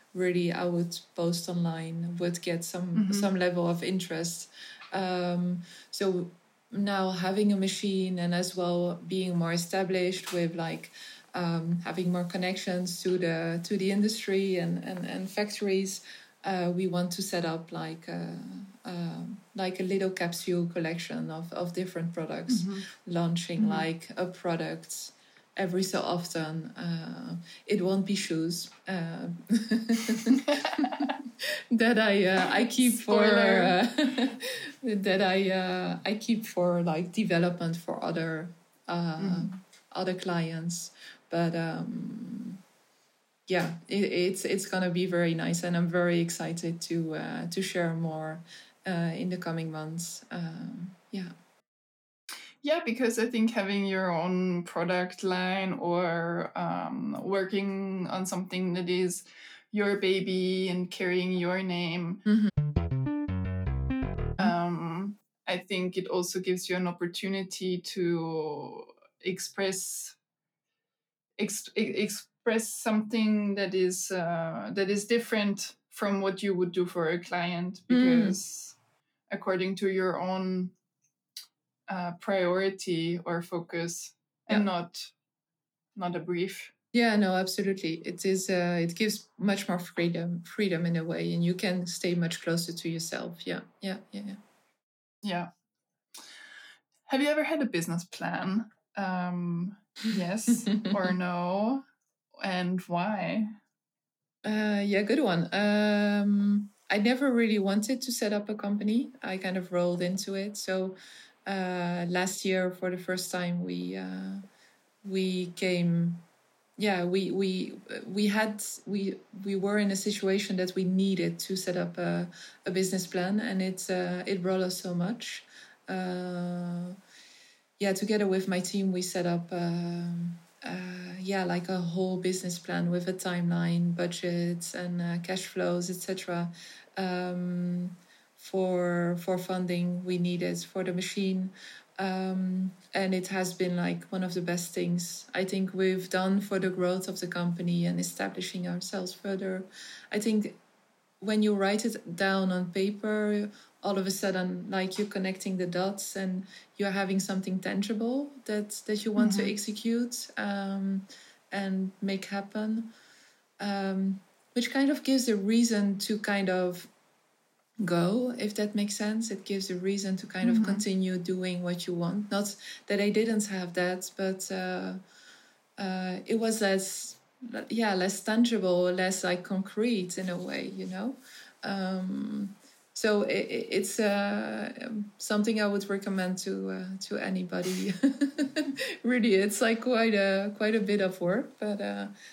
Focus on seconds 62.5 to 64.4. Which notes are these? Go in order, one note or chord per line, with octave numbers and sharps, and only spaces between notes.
D3
E2
C3
D4
F#2
F#2
C2
C4
F#1
D#1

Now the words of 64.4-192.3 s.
um, I think it also gives you an opportunity to express ex- ex- express something that is uh, that is different from what you would do for a client mm. because mm. according to your own uh, priority or focus yeah. and not not a brief yeah no absolutely it is uh, it gives much more freedom freedom in a way and you can stay much closer to yourself yeah yeah yeah yeah, yeah. have you ever had a business plan um, yes or no and why? Uh, yeah, good one. Um, I never really wanted to set up a company. I kind of rolled into it. So uh, last year, for the first time, we uh, we came. Yeah, we we we had we we were in a situation that we needed to set up a, a business plan, and it uh, it brought us so much. Uh, yeah, together with my team, we set up. Um, uh, yeah, like a whole business plan with a timeline, budgets, and uh, cash flows, etc. Um, for for funding we needed for the machine, um, and it has been like one of the best things I think we've done for the growth of the company and establishing ourselves further. I think when you write it down on paper all of a sudden like you're connecting the dots and you're having something tangible that that you want mm-hmm. to execute um, and make happen um, which kind of gives a reason to kind of go if that makes sense it gives a reason to kind mm-hmm. of continue doing what you want not that i didn't have that but uh, uh, it was less yeah less tangible less like concrete in a way you know um, so it, it's uh, something I would recommend to uh, to anybody. really, it's like quite a quite a bit of work, but uh,